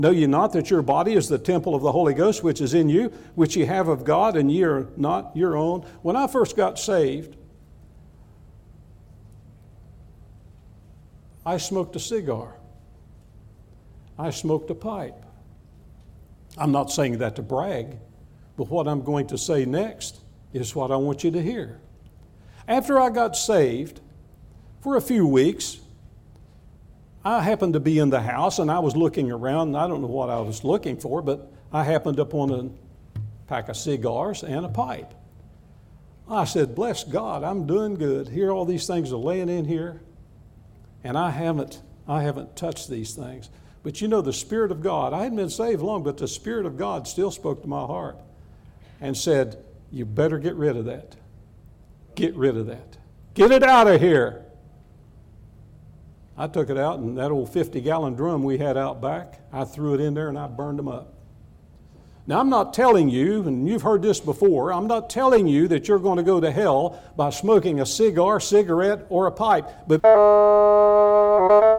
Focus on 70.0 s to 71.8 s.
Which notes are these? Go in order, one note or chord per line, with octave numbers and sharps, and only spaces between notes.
A3
G#3
F#3
G#3
A3